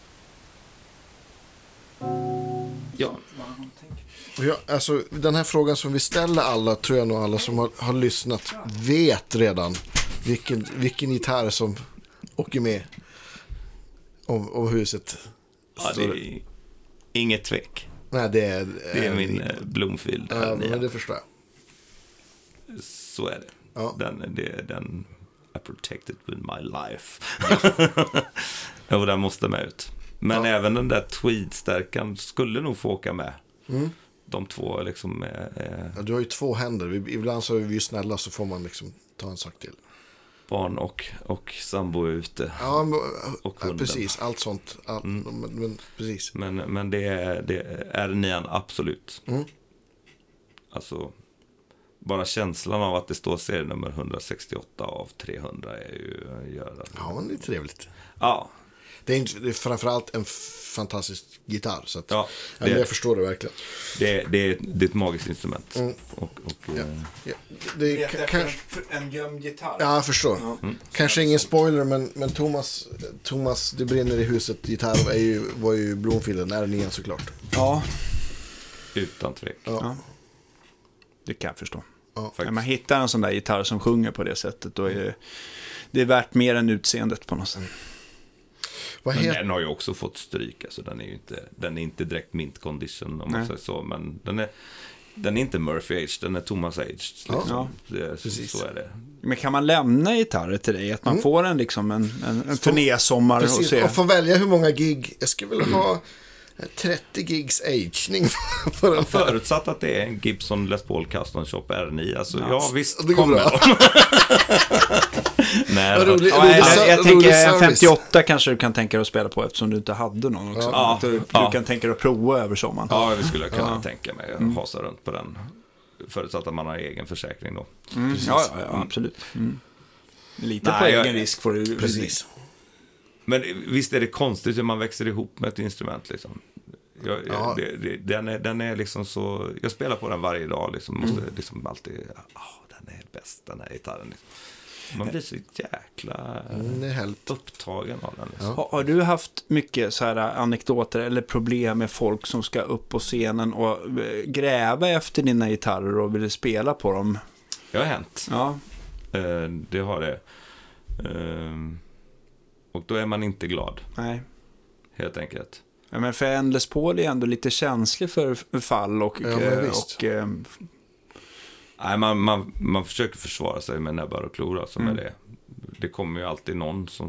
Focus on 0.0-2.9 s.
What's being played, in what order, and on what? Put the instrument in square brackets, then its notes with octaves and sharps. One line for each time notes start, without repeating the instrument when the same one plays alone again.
[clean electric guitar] A#2 D3 D4 [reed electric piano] C4 [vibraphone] F#4 F#5